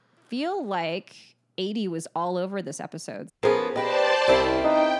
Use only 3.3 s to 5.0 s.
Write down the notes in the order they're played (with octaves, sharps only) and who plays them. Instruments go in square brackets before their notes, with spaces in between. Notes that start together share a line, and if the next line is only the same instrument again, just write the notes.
[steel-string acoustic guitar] F3 B3 [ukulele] C#4 G#4 A#4
[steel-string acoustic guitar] G4 B4 [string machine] C5 D5 A5 [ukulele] D#5 G5
[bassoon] C2 [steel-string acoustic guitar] C4 C#4 E4
[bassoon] D#4 [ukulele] B4 [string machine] G5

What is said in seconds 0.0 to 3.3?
feel like Aidy was all over this episode.